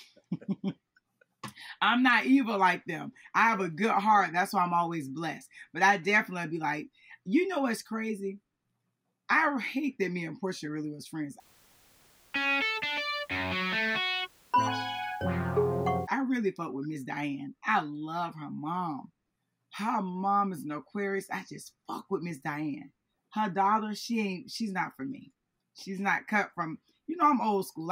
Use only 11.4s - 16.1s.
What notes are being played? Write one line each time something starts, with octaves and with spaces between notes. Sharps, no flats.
C#4
A4
D4
D5
F#2
F#3
A3
F#4
A2 C4 B5 F#6
F#5 G#5 C6
F#2 C3 F3 C#5
G#4
F#5 C#6